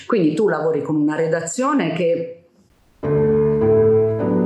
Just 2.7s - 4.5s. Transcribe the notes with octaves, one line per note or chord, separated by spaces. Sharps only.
D2 D3 A3
A2 A3 E4
F#3 B3 D4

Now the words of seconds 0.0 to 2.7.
Quindi tu lavori con una redazione che